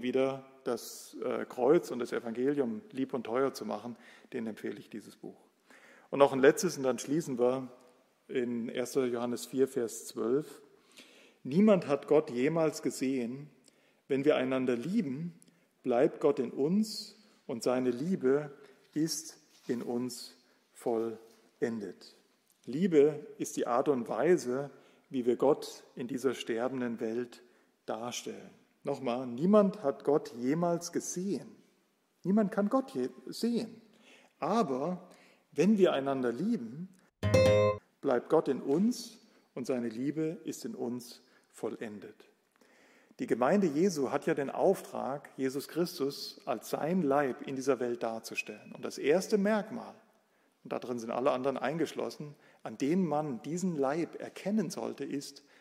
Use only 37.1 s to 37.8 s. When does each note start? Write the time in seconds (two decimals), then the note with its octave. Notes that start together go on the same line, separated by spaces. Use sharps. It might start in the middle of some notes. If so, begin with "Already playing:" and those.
37.23 G#2
37.34 C5
37.46 G#2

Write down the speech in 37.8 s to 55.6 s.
bleibt Gott in uns und seine Liebe ist in uns vollendet. Die Gemeinde Jesu hat ja den Auftrag, Jesus Christus als sein Leib in dieser Welt darzustellen. Und das erste Merkmal, und darin sind alle anderen eingeschlossen, an dem man diesen Leib erkennen sollte, ist